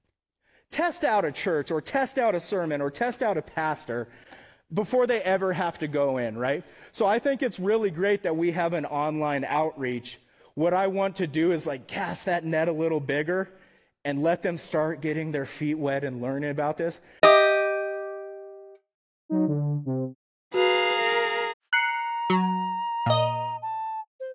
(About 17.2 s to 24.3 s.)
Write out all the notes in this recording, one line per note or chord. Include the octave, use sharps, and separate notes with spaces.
G4 D#5
F#3 D#4
D3
C3
F#4 G#4 B4 F5 A#5
A#4
A#5 F#6 C7 C#7
F#3
A#2 D#5
A5
C5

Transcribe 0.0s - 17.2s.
test out a church or test out a sermon or test out a pastor before they ever have to go in, right? So I think it's really great that we have an online outreach. What I want to do is like cast that net a little bigger and let them start getting their feet wet and learning about this